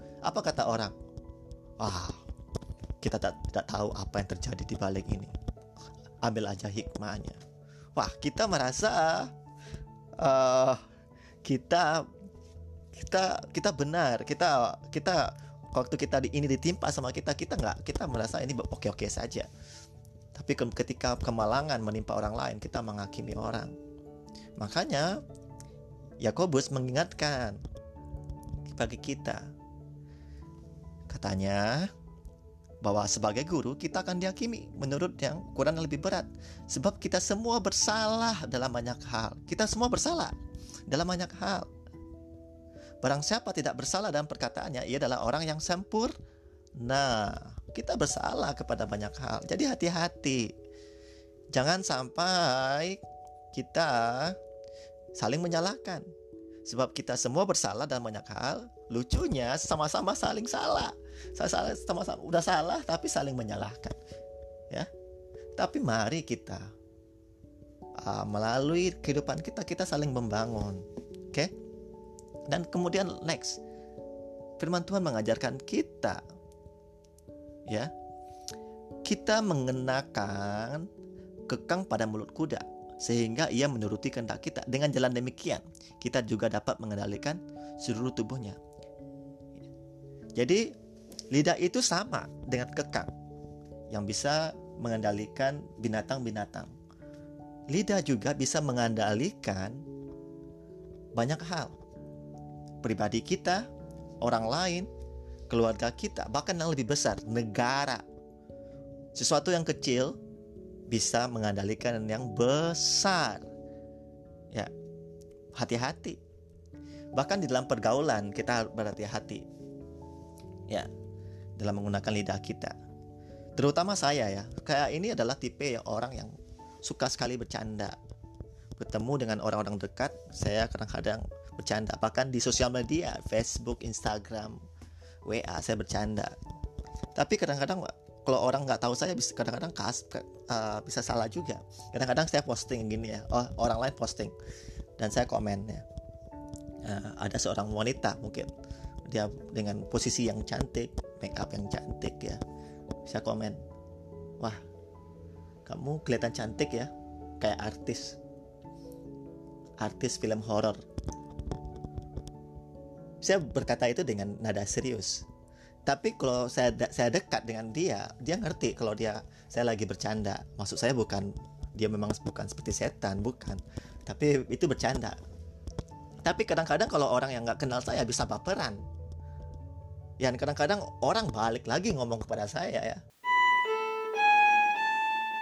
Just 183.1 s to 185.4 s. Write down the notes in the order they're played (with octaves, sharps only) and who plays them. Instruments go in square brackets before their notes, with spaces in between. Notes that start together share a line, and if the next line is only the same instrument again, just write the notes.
[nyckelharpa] B5
A4
G#5
A5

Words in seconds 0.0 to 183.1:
apa kata orang ah kita tak, tidak tahu apa yang terjadi di balik ini ambil aja hikmahnya wah kita merasa uh, kita kita kita benar kita kita waktu kita di, ini ditimpa sama kita kita nggak kita merasa ini oke oke saja tapi ketika kemalangan menimpa orang lain, kita menghakimi orang. Makanya Yakobus mengingatkan bagi kita. Katanya bahwa sebagai guru kita akan dihakimi menurut yang kurang lebih berat sebab kita semua bersalah dalam banyak hal. Kita semua bersalah dalam banyak hal. Barang siapa tidak bersalah dalam perkataannya, ia adalah orang yang sempurna Nah, kita bersalah kepada banyak hal. Jadi hati-hati. Jangan sampai kita saling menyalahkan. Sebab kita semua bersalah dalam banyak hal. Lucunya sama-sama saling salah. Saya sama-sama udah salah tapi saling menyalahkan. Ya. Tapi mari kita uh, melalui kehidupan kita kita saling membangun. Oke? Okay? Dan kemudian next. Firman Tuhan mengajarkan kita ya kita mengenakan kekang pada mulut kuda sehingga ia menuruti kehendak kita. Dengan jalan demikian, kita juga dapat mengendalikan seluruh tubuhnya. Jadi, lidah itu sama dengan kekang yang bisa mengendalikan binatang-binatang. Lidah juga bisa mengendalikan banyak hal. Pribadi kita, orang lain, keluarga kita, bahkan yang lebih besar, negara. Sesuatu yang kecil bisa mengendalikan yang besar. Ya, hati-hati. Bahkan di dalam pergaulan kita berhati-hati. Ya, dalam menggunakan lidah kita. Terutama saya ya, kayak ini adalah tipe yang orang yang suka sekali bercanda. Bertemu dengan orang-orang dekat, saya kadang-kadang bercanda. Bahkan di sosial media, Facebook, Instagram, WA saya bercanda tapi kadang-kadang kalau orang nggak tahu saya bisa kadang-kadang kas uh, bisa salah juga. Kadang-kadang saya posting gini ya oh orang lain posting dan saya komen ya. Uh, ada seorang wanita mungkin dia dengan posisi yang cantik make up yang cantik ya saya komen wah kamu kelihatan cantik ya kayak artis artis film horor. Saya berkata itu dengan nada serius tapi kalau saya saya dekat dengan dia dia ngerti kalau dia saya lagi bercanda. Maksud saya bukan dia memang bukan seperti setan bukan. Tapi itu bercanda. Tapi kadang-kadang kalau orang yang nggak kenal saya bisa baperan. Ya kadang-kadang orang balik lagi ngomong kepada saya ya.